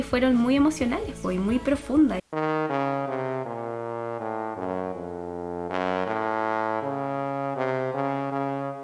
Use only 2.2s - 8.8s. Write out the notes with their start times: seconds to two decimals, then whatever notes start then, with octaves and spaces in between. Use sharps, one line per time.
2.33 D#3
2.70 C#3
3.08 C3
3.46 A#2
4.20 A2
4.57 F#2
4.95 F2
5.70 F#2
6.07 A2
6.82 C#3
7.57 C3
7.94 C#3
8.32 C#3